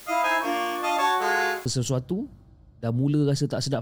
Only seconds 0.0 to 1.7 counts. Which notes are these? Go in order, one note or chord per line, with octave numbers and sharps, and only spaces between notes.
E4 D#5 F5
D#4 C5 G#5
A#3 D4 F4 C#6
D#5 F5 A5
F#4 C#5 A5
G#3 F4 A4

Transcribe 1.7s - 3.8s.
sesuatu, dah mula rasa tak sedap